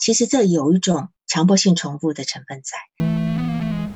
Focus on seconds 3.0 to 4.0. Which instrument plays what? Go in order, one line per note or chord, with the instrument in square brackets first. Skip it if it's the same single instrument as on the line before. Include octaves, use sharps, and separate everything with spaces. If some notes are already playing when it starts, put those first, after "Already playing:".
Already playing: [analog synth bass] E3 [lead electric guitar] A3
[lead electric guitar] B3
A#3
A3
G#3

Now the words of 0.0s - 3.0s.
其实这有一种强迫性重复的成分在。